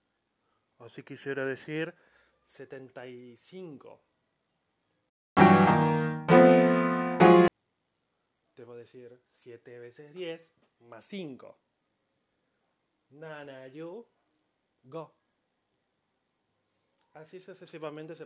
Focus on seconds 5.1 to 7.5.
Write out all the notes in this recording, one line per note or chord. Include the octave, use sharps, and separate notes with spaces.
G2 E3 F#3 G5
D#3 A#3
F3 A3 B3 C4
F3 F#3 G#3 F4 G#4 F#5